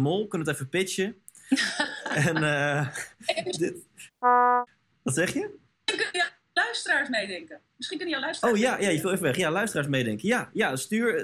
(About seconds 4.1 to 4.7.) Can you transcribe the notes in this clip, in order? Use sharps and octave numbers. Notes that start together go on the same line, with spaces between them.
B3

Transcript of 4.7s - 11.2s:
wat zeg je? Jouw luisteraars meedenken. Misschien kunnen jouw luisteraars Oh ja, ja, je wil even weg. Ja, luisteraars meedenken. Ja, ja stuur,